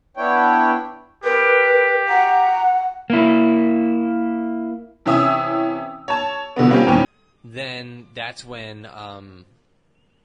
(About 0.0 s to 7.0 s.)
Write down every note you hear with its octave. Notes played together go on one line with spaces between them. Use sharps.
B3 D4 E4 C#5 G5
G4 A#4 B4
F#5 A#5
A#3 E4
C3 E3 C#4 E5 D#6 E6
C#5 A5
B2 D3 F3 B3
G3 A#3 C4 C#4 F4 G4
E2 G2 A#2 D#3 C4 C#4